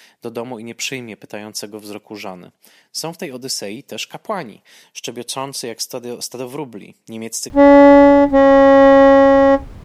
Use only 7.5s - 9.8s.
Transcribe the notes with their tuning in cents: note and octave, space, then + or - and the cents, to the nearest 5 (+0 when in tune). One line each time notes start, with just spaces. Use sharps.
C#4 +35
C#4 -20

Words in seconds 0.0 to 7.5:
do domu i nie przyjmie pytającego wzroku żony. Są w tej Odysei też kapłani, szczebioczący jak stado, stado wróbli, niemieccy